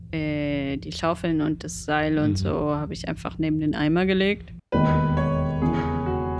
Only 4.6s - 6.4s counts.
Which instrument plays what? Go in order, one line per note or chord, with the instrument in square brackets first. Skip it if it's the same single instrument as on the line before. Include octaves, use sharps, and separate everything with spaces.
[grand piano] E1 D#2 D#3 G#3 [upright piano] B4
[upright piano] C#5
[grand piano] E2 C#3 E3 [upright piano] G#4
[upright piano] F#4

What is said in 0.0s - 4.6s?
äh, die Schaufeln und das Seil und Mhm. so, habe ich einfach neben den Eimer gelegt.